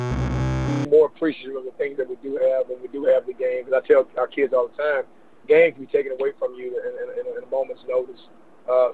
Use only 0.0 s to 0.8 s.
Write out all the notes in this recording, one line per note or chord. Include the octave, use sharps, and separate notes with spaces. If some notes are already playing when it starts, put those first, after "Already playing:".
Already playing: B2
C2
C3
D4